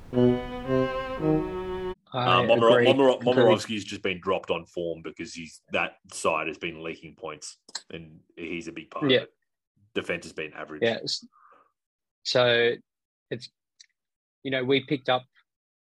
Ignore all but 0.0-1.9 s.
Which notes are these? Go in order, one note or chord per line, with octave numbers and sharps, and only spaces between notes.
B2 B3
C3 C4
D#3 F#3